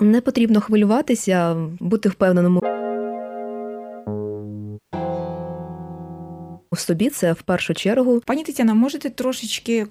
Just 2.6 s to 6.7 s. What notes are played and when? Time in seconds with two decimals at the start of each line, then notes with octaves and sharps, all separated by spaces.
2.61 A#3 G#4 C5 D#5 F5
4.07 G#2
4.93 F2 E3 F#3 E4 C5 G5